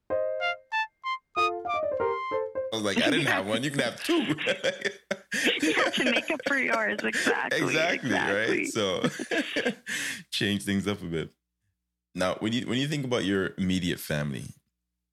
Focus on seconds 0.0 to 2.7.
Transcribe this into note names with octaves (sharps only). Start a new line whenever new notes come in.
C5 D#5
F5
A5
C6
F4 A4 D#6
F5 D6
D#5
D5
C5
G4 A#4 C6
A4 C5
C5